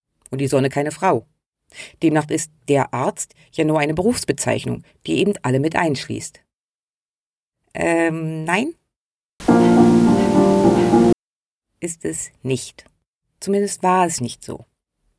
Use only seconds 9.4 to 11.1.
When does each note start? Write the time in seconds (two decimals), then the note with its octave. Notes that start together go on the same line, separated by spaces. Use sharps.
9.48 A#2 F3 A#3 D4
9.77 A#2 F3 A#3 D4
10.06 G3 D4 F4
10.35 G3 D4 F4
10.64 A#2 F3 A#3
10.92 A#2 F3 A#3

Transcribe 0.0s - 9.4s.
und die Sonne keine Frau. Demnach ist der Arzt ja nur eine Berufsbezeichnung, die eben alle mit einschließt. Ähm, nein,